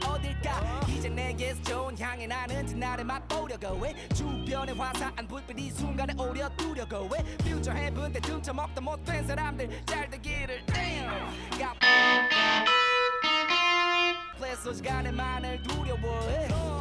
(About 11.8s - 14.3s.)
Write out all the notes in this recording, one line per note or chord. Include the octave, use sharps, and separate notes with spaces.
B3 D#4 A6
A3 D#4
B4 E6
D#4
F4